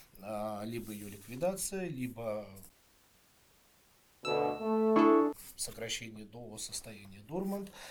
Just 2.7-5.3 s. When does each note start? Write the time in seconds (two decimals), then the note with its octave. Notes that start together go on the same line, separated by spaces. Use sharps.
4.25 D2 B2 D3 E6
4.60 A3
4.96 D4 E4 G#4 A4 C#6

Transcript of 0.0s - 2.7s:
а, либо ее ликвидация, либо